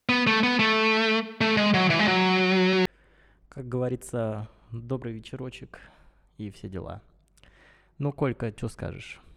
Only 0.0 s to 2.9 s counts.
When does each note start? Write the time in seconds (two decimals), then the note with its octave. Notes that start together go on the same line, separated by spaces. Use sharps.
0.09 B3
0.27 A3
0.43 B3
0.59 A3
1.41 A3
1.57 G#3
1.74 F#3
1.90 E3
1.99 G#3
2.08 F#3